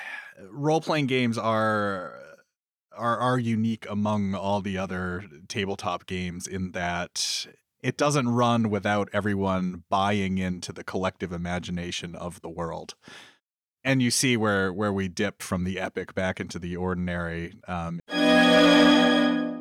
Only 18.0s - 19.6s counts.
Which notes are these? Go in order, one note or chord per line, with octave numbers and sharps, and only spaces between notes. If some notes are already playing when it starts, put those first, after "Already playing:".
F3 B3 D4 D#5 G5 G#6